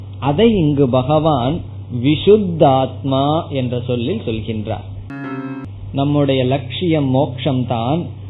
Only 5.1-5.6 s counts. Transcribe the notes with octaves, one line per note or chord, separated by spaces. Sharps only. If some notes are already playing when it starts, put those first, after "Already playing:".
Already playing: C#3
C3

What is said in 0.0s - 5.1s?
அதை இங்கு பகவான் விஷுத்தாத்மா என்ற சொல்லில் சொல்கின்றார்.